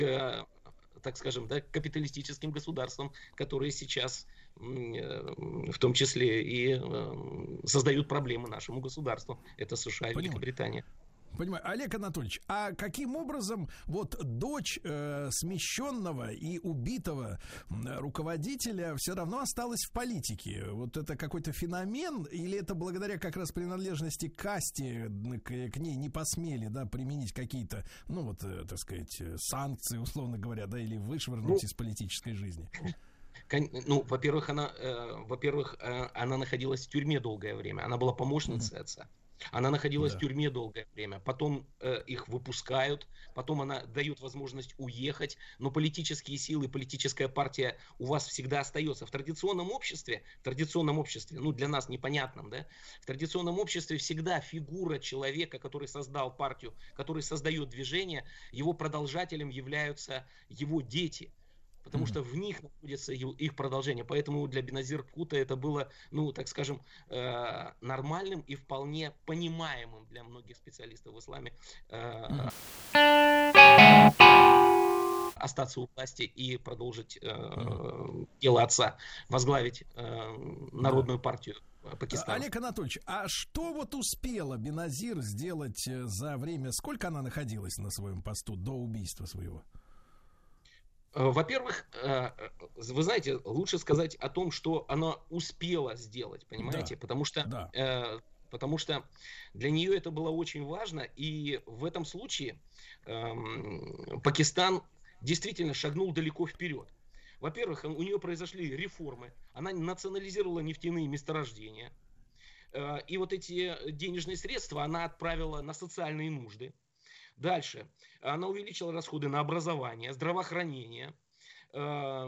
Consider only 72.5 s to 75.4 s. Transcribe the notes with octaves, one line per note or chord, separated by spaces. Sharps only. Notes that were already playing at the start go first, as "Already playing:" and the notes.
D4
G4 C#5 G#5
D2 G#3 E5 F#5 G#5
F4 G4 F#5 G#5 B5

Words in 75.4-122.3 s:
остаться у власти и продолжить э, mm-hmm. дело отца, возглавить э, народную mm-hmm. партию. Пакистана. Олег Анатольевич, а что вот успела Беназир сделать э, за время, сколько она находилась на своем посту до убийства своего? Э, во-первых, э, вы знаете, лучше сказать о том, что она успела сделать, понимаете? Да, потому что да. Э, потому что для нее это было очень важно, и в этом случае эм, Пакистан действительно шагнул далеко вперед. Во-первых, у нее произошли реформы, она национализировала нефтяные месторождения, и вот эти денежные средства она отправила на социальные нужды. Дальше. Она увеличила расходы на образование, здравоохранение, э,